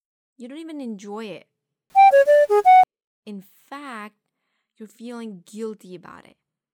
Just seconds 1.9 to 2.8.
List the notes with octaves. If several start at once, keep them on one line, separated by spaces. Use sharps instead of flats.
G5
C#5
D5
G#4
F#5